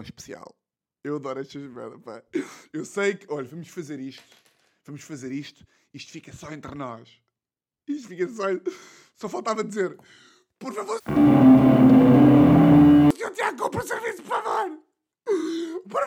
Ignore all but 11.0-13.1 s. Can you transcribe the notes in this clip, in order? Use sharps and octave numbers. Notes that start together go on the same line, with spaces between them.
D2
D4
C3
C3 C4
D2 C4
D2
C3 B3
C3
D4
D2
E2
D3
D3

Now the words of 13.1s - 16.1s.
senhor Tiago, compre o serviço, por favor. Por